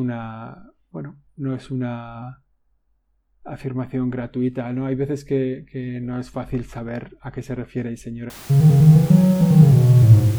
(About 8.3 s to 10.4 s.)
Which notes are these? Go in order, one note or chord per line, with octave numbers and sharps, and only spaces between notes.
C#3
D#3
C#3
D#3
E3
F#3
E3
D#3
C#3
B2
A2
G#2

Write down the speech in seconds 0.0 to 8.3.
una, bueno, no es una afirmación gratuita, ¿no? Hay veces que, que no es fácil saber a qué se refiere el Señor